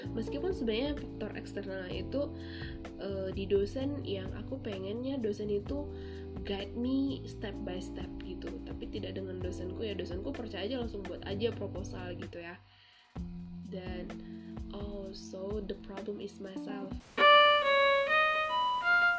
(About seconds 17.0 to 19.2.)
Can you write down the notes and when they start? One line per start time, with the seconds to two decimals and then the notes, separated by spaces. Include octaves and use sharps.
17.17 D5
17.64 C#5
18.09 D#5
18.49 B5
18.83 F5